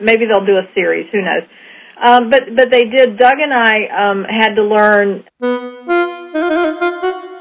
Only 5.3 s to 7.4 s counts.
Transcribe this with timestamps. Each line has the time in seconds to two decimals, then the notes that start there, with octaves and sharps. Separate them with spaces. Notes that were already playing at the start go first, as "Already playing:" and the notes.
5.43 B3
5.89 F4
6.34 D#4
6.42 F4
6.50 D#4
6.57 F4
6.65 D#4
6.81 F4
7.03 F#4